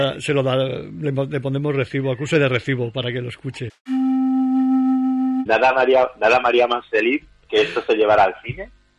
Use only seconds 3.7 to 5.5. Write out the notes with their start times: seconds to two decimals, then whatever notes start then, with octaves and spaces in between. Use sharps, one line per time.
3.87 C4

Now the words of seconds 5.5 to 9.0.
Nada María, nada María más feliz que esto se llevara al cine.